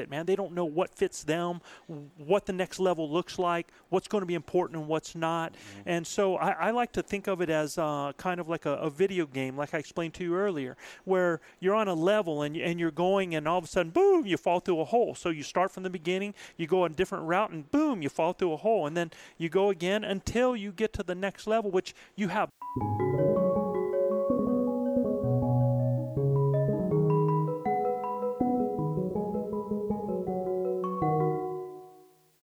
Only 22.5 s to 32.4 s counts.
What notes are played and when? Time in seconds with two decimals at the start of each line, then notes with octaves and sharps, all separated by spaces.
22.62 B5
22.76 B2
22.81 G#2 G#5
23.00 C#3 F#4
23.13 C#3
23.18 D#3 C#5
23.28 G#3
23.36 F#3 C#6
23.56 G#3 G#5
23.75 F#4
23.93 C#5
24.11 C#6
24.30 B3 C#6
24.39 G#3
24.47 B3 C#5
24.67 G#5
24.86 C#5
24.96 B3
25.04 G#3 C#6
25.23 B2 C#5
25.42 B2 G#5
25.60 C#5
25.79 D#5
25.98 D#4
26.16 C#3 G#4
26.36 B5
26.54 D#5
26.68 G#3 D#4
26.79 F#3
26.91 D#3 G#4
27.10 B5
27.28 B5
27.48 B4
27.66 G#3 F#5
27.85 B4
28.04 B5
28.22 B4
28.40 B3 F#5
28.60 G#3 B4
28.78 D#3 B5
28.97 F#3 B4
29.11 F#3
29.15 G#3 G#5
29.34 G#3 B4
29.52 G#3 B5
29.71 G#3 B4
29.90 G#3 G#5
30.08 F#3 B4
30.27 F#3 F#5
30.46 F#4
30.65 B4
30.84 C#6
31.02 D#3 F#5
31.20 F#4